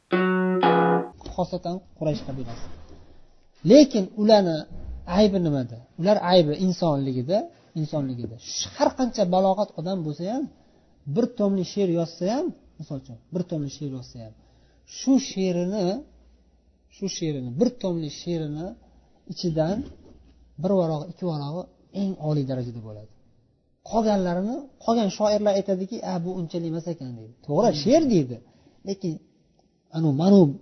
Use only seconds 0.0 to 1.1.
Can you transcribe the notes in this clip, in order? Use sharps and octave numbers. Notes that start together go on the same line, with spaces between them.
F#3
C#3 F3 B4 G#5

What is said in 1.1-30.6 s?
xosatan quraysh qabilasi. Lekin ularni aybi nimada? Ular aybi insonligida insonligida. Har qancha balog'at odam bo'lsa ham bir tomli she'r yozsa ham misol uchun bir tomli she'r yozsa ham shu she'rini shu she'rini bir tomli she'rini ichidan bir varog'i ikki varog'i eng oliy darajada bo'ladi. Qolganlarini qolgan shoirlar aytadiki a bu unchalik emas ekan deydi. To'g'ri she'r deydi. Lekin anavi mana